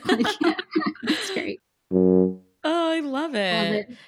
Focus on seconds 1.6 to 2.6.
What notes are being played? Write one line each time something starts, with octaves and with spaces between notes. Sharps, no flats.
F#2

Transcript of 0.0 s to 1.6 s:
like, it's great.